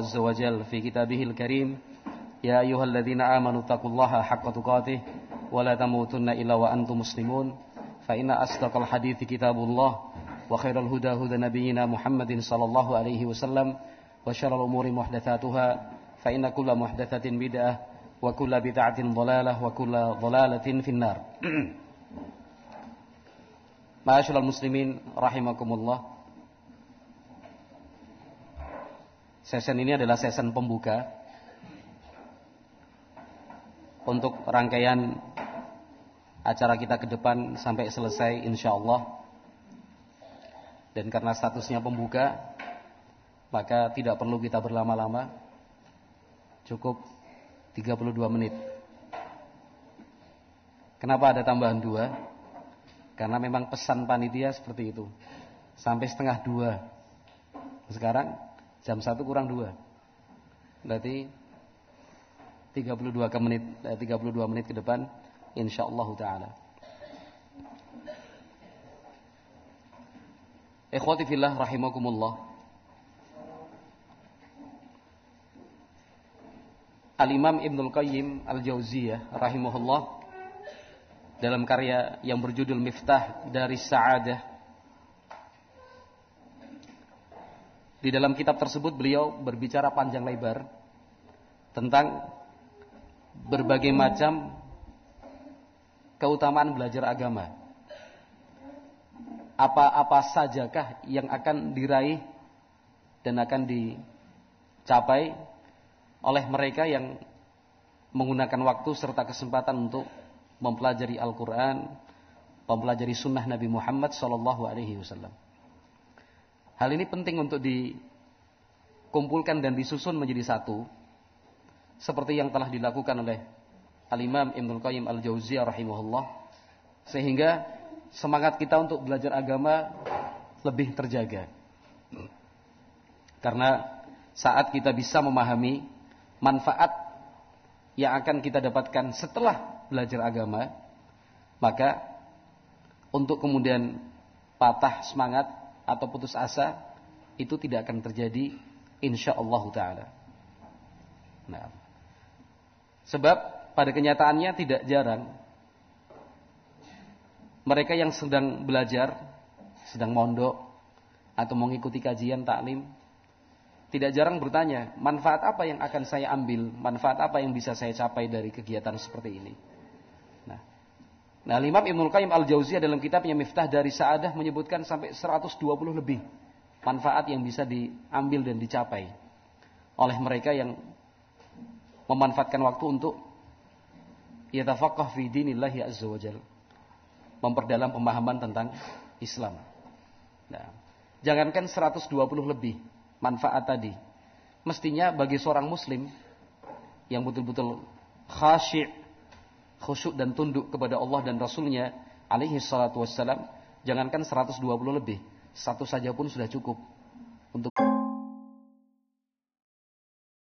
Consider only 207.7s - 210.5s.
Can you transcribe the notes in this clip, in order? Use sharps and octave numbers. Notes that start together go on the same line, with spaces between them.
A3 C4 C#5 G5 G#5 C6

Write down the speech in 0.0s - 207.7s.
عز وجل في كتابه الكريم يا أيها الذين آمنوا اتقوا الله حق تقاته ولا تموتن إلا وأنتم مسلمون فإن أصدق الحديث كتاب الله وخير الهدى هدى نبينا محمد صلى الله عليه وسلم وشر الأمور محدثاتها فإن كل محدثة بدعة وكل بدعة ضلالة وكل ضلالة في النار. معاشر المسلمين رحمكم الله Session ini adalah session pembuka untuk rangkaian acara kita ke depan sampai selesai insya Allah. Dan karena statusnya pembuka, maka tidak perlu kita berlama-lama. Cukup 32 menit. Kenapa ada tambahan dua? Karena memang pesan panitia seperti itu. Sampai setengah dua. Sekarang Jam 1 kurang 2. Berarti 32 ke menit eh, 32 menit ke depan insyaallah taala. Ikhwati fillah rahimakumullah. Al-Imam Ibnul Qayyim Al-Jauziyah rahimahullah dalam karya yang berjudul Miftah dari Sa'adah Di dalam kitab tersebut beliau berbicara panjang lebar tentang berbagai macam keutamaan belajar agama. Apa-apa sajakah yang akan diraih dan akan dicapai oleh mereka yang menggunakan waktu serta kesempatan untuk mempelajari Al-Quran, mempelajari sunnah Nabi Muhammad Wasallam. Hal ini penting untuk dikumpulkan dan disusun menjadi satu. Seperti yang telah dilakukan oleh Al-Imam Ibnul Qayyim Al-Jauziyah rahimahullah. Sehingga semangat kita untuk belajar agama lebih terjaga. Karena saat kita bisa memahami manfaat yang akan kita dapatkan setelah belajar agama, maka untuk kemudian patah semangat atau putus asa itu tidak akan terjadi insyaallah taala. Nah. Sebab pada kenyataannya tidak jarang mereka yang sedang belajar, sedang mondok atau mengikuti kajian taklim tidak jarang bertanya, manfaat apa yang akan saya ambil, manfaat apa yang bisa saya capai dari kegiatan seperti ini. Nah, Imam Ibnul Qayyim Al-Jauziyah dalam kitabnya Miftah dari Sa'adah menyebutkan sampai 120 lebih manfaat yang bisa diambil dan dicapai oleh mereka yang memanfaatkan waktu untuk yatafaqah fi dinillahi azza wajal. Memperdalam pemahaman tentang Islam. Nah, jangankan 120 lebih manfaat tadi. Mestinya bagi seorang muslim yang betul-betul khasyik khusyuk dan tunduk kepada Allah dan Rasulnya alaihi salatu wassalam jangankan 120 lebih satu saja pun sudah cukup untuk